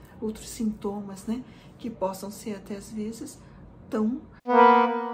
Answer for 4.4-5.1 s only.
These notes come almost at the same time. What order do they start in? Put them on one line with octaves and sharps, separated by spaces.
B3 A#3 B4